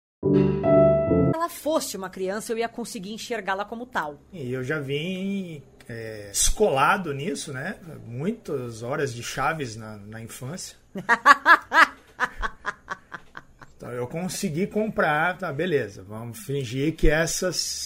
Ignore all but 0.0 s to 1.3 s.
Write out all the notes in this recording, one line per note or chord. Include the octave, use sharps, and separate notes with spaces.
D2 D3 G3
D2 D3 G3 E5
F1 F2 C#3 F3 A3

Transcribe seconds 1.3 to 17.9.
ela fosse uma criança eu ia conseguir enxergá-la como tal. E eu já vim é, escolado nisso, né? Muitas horas de chaves na, na infância. então eu consegui comprar, tá, beleza. Vamos fingir que essa